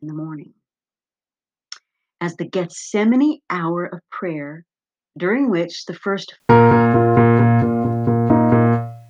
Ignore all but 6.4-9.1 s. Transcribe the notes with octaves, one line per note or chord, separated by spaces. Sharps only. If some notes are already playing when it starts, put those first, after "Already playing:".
A#2 A#4
A#2
A#2 F4
A#2
A#2
A#2
A#2
A#2
A#2 D#4
A#2